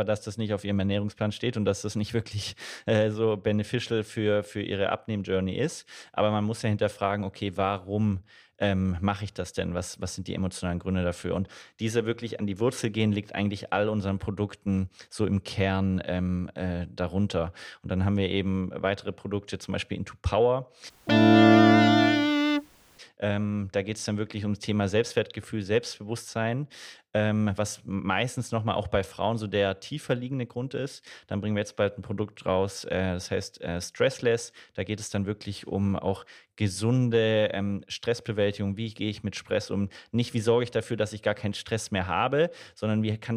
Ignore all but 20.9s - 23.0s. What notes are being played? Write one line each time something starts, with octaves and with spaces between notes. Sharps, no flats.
A2 D4 E4 F5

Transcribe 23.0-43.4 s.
Ähm, da geht es dann wirklich ums Thema Selbstwertgefühl, Selbstbewusstsein ähm, was meistens nochmal auch bei Frauen so der tiefer liegende Grund ist. Dann bringen wir jetzt bald ein Produkt raus, äh, das heißt äh, Stressless. Da geht es dann wirklich um auch gesunde ähm, Stressbewältigung. Wie gehe ich mit Stress um? Nicht, wie sorge ich dafür, dass ich gar keinen Stress mehr habe, sondern wie kann